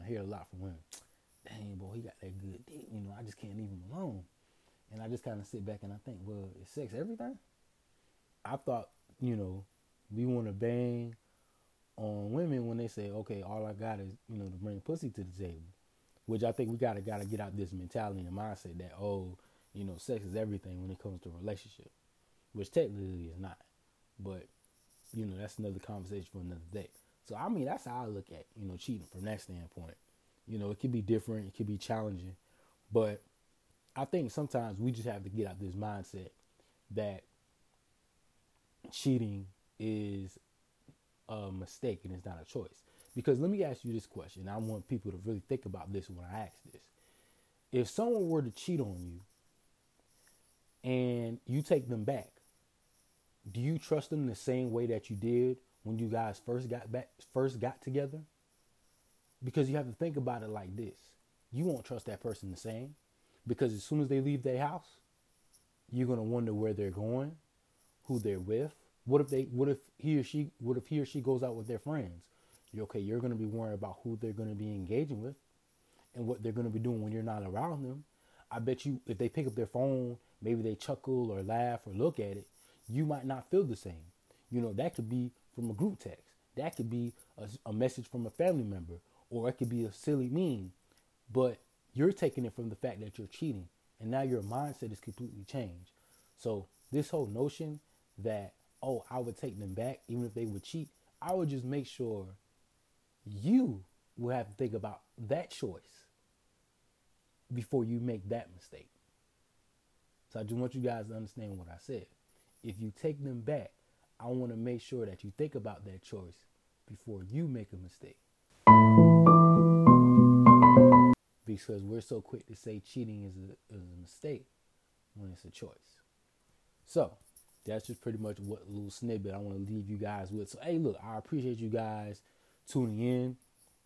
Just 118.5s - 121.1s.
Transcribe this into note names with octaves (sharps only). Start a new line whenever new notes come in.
A2 B5
E3
E3 D6
E3
B2 C6
B2
B2 C6
B5
B2 C5
B5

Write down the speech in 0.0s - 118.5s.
I hear a lot from women. Dang, boy, he got that good dick. You know, I just can't leave him alone. And I just kind of sit back and I think, well, is sex everything? I thought, you know, we want to bang on women when they say, okay, all I got is, you know, to bring pussy to the table. Which I think we gotta gotta get out this mentality and mindset that, oh, you know, sex is everything when it comes to relationship. Which technically is not. But, you know, that's another conversation for another day. So I mean that's how I look at, you know, cheating from that standpoint. You know, it could be different, it could be challenging. But I think sometimes we just have to get out this mindset that cheating is a mistake and it's not a choice. Because let me ask you this question. I want people to really think about this when I ask this. If someone were to cheat on you and you take them back, do you trust them the same way that you did when you guys first got back first got together? Because you have to think about it like this. You won't trust that person the same because as soon as they leave their house, you're to wonder where they're going, who they're with, what if they? What if he or she? What if he or she goes out with their friends? You're okay. You're to be worried about who they're to be engaging with, and what they're to be doing when you're not around them. I bet you, if they pick up their phone, maybe they chuckle or laugh or look at it, you might not feel the same. You know that could be from a group text. That could be a, a message from a family member, or it could be a silly meme. But you're taking it from the fact that you're cheating, and now your mindset is completely changed. So this whole notion that oh, I would take them back even if they would cheat. I would just make sure you will have to think about that choice before you make that mistake. So I just want you guys to understand what I said. If you take them back, I want to make sure that you think about that choice before you make a mistake.